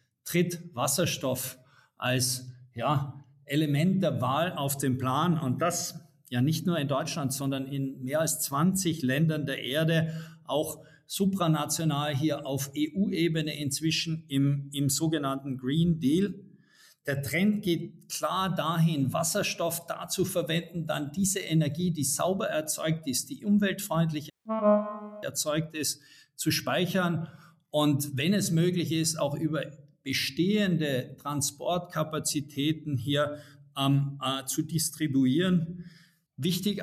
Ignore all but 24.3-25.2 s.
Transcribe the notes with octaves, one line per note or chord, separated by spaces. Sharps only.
A3
G#3